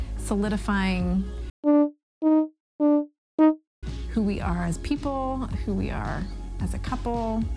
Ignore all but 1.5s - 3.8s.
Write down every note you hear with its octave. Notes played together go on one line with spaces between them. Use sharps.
D4
D#4
D4
D#4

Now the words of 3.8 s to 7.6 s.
who we are as people, who we are as a couple.